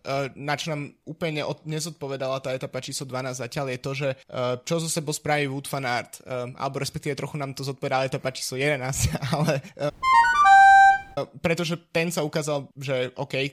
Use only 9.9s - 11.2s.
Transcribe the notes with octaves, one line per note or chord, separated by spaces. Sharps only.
C6
A#5
F#6
D6
G5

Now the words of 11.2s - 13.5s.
pretože ten sa ukázal, že OK,